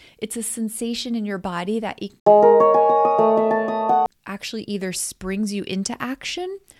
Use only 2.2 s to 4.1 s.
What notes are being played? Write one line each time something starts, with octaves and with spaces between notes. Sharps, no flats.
G#3
A#4
C#5
G#5
D#6
D#6
A3
E5
A5
D#6
F#5